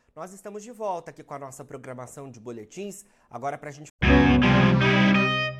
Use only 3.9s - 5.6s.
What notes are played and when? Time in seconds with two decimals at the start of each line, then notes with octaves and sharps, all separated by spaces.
4.03 C#2 F#2 F#3 B3 C#4
4.43 C3 F3 G3 G#3
4.81 D#4 E4
5.15 D#5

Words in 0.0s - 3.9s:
Nós estamos de volta aqui com a nossa programação de boletins, agora para a gente